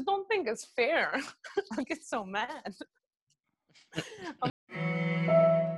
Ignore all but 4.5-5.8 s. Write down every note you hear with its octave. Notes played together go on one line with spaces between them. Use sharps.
E3 F#3
E5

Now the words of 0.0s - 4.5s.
don't think it's fair. I get so mad. I'm